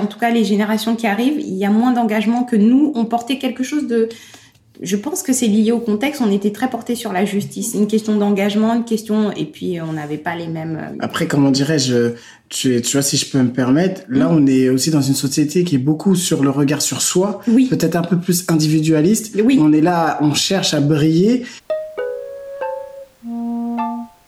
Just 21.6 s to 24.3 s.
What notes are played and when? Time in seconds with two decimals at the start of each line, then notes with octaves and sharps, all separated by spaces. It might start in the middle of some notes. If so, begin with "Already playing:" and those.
21.70 D#5
21.98 G#4 B4 C#5
22.61 C5 A5
23.22 A#3
23.78 F5 A5 D6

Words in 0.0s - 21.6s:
En tout cas, les générations qui arrivent, il y a moins d'engagement que nous. On portait quelque chose de... Je pense que c'est lié au contexte. On était très portés sur la justice. Une question d'engagement, une question... Et puis, on n'avait pas les mêmes... Euh, Après, comment dirais-je tu, tu vois, si je peux me permettre, là, mm. on est aussi dans une société qui est beaucoup sur le regard sur soi, oui. peut-être un peu plus individualiste. Oui. On est là, on cherche à briller,